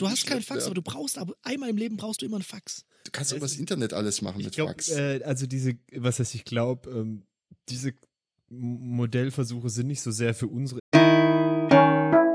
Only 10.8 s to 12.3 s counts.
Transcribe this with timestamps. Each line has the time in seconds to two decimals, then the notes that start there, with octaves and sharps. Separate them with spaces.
10.93 D#3 E4
11.71 D#3 C#4
12.13 E4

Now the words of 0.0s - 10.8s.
Du hast kein Fax, aber du brauchst aber einmal im Leben brauchst du immer ein Fax. Du kannst übers Internet alles machen mit Ich glaube, Fax. äh, also diese, was heißt, ich glaube, ähm, diese Modellversuche sind nicht so sehr für unsere.